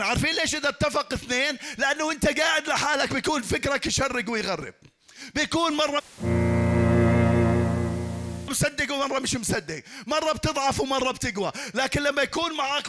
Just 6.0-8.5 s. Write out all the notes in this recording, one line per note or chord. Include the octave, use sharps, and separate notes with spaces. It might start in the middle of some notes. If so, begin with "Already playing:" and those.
F2 A#2